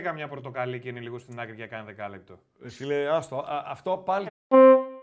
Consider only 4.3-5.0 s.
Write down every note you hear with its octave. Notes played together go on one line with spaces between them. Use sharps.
C4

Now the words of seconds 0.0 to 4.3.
καμιά πορτοκαλί και είναι λίγο στην άκρη για κάνα δεκάλεπτο; Ε, Φίλε, άστο. Α, αυτό πάλι